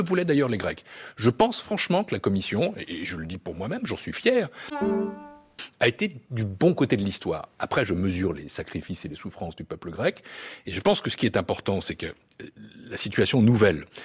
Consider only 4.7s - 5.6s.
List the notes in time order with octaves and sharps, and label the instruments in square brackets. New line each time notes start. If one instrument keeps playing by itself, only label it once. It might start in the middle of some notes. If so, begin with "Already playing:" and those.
Already playing: [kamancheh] D4
[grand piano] G3 A3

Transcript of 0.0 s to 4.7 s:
voulaient d'ailleurs les Grecs. Je pense franchement que la Commission, et je le dis pour moi-même, j'en suis fier,